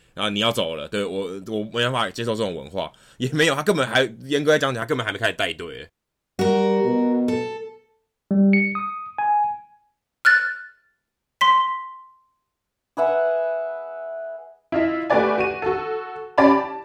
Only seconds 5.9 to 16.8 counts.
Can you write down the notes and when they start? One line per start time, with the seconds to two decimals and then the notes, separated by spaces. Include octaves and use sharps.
6.39 G3 F#4 A#4
6.84 B2
7.28 A4
8.31 G3
8.53 C#7
8.75 D#6
9.18 G#5
10.25 F6 F#6 A6
11.41 C6 B6
12.97 G#4 B4 E5 F#5
14.72 E4 F4 D#5 E5
15.10 A3 F#4 G4 B4 D5 G#5
15.38 F#4 D#7
15.62 F#4 A4
16.38 C#4 G4 D5 A5 B5
16.50 A5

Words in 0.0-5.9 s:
然后你要走了。对我我没办法接受这种文化，也没有，他根本还严格来讲，他根本还没开始带队。